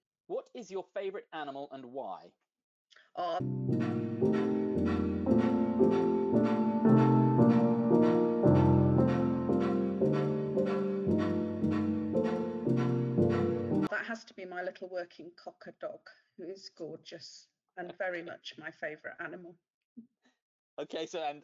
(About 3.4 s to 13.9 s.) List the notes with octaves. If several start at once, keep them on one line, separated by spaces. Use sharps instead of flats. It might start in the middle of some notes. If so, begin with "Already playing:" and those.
Already playing: C3 G3 D4 F4
A2 F3 A#3 D#4
D#3 A3 C4 D#4 G4
F2 D#3 G3 A#3 D4
A#2 A3 C4
F3 A3 C4 G4
A#2 A3 D4
C3 D#3 A3
A#2 F3 A#3 D4
F3 A#3 D#4
F2 C3 D#3 G3 D4
F3 A3 C4
G3 C4 F4 A#4
D3 A3 D#4 G4 C5
G3 D4 G4 C5
G2 F3 A3 D#4
G2 D#3 A3 D#4
F3 A#3 F4 A4 C5
C3 F3 A#3 D4
G2 F3 A#3 F4 A4
D#3 G3 D4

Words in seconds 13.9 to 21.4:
that has to be my little working cocker dog, who is gorgeous and very much my favourite animal. Okay, so and